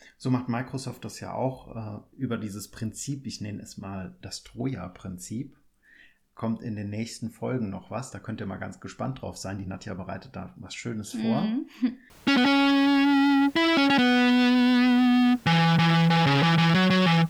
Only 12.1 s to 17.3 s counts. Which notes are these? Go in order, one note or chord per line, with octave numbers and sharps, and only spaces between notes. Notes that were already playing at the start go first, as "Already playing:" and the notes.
C#4
B3
C#4
E4
C#4
C#4
B3
E3
E3
E3
C#3
E3
E3
F#3
F#3
E3